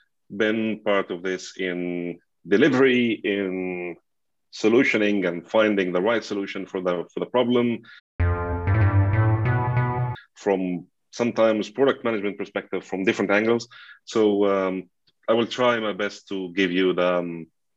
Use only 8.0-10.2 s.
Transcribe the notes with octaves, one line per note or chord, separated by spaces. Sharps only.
F2
G2
A2
G2
A2
B2
B2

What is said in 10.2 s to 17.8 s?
from sometimes product management perspective from different angles. So um, I will try my best to give you the um,